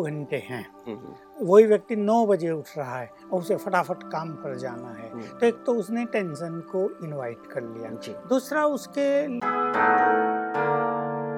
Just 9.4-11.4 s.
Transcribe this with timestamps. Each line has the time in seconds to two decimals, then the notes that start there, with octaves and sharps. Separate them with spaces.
9.41 B3 E4 G#4
9.74 A2 A3 D#4 F#5
9.98 A#4
10.54 D3 A#3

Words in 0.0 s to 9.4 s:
घंटे हैं। हम्म, हम्म, वही व्यक्ति नौ बजे उठ रहा है और उसे फटाफट काम पर जाना है। हम्म, तो एक तो उसने टेंशन को इनवाइट कर लिया। जी। दूसरा उसके